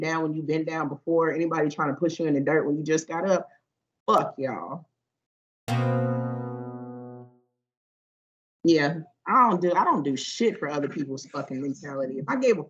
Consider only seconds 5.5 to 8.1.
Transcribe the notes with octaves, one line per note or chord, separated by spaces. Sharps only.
B2 A#3 C4